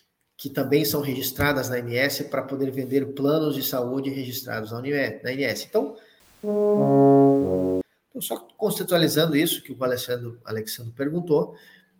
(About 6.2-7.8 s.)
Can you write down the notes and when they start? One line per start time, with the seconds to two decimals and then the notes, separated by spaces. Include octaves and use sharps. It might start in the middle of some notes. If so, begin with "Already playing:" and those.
6.44 G#3
6.77 C#3
7.41 F#2